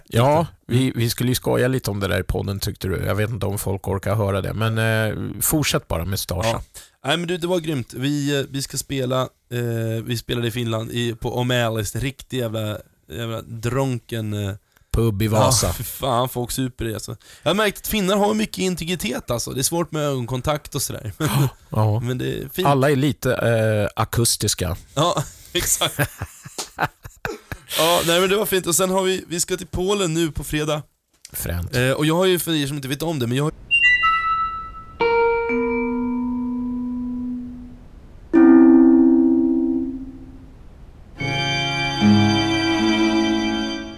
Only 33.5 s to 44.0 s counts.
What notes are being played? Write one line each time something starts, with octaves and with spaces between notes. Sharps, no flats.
F7
B6
E6
A#4
B3
C4 C#4 E4
A1 C#3 C#4 F4 D6 G6 C#7
G#2 E4
A3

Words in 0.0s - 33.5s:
Ja, vi, vi skulle ju skoja lite om det där i podden tyckte du. Jag vet inte om folk orkar höra det, men eh, fortsätt bara med Starsa. Ja. Nej men du, det var grymt. Vi, vi ska spela, eh, vi spelade i Finland i, på O'Malleys, riktig jävla, jävla dronken... Pub i Vasa. Ja, för fan, folk super i alltså. Jag har märkt att finnar har mycket integritet alltså. Det är svårt med ögonkontakt och sådär. Ja. Men det är fint. Alla är lite eh, akustiska. Ja, exakt. ja, nej men det var fint. Och sen har vi, vi ska till Polen nu på fredag. Fränt. Eh, och jag har ju, för er som inte vet om det, men jag har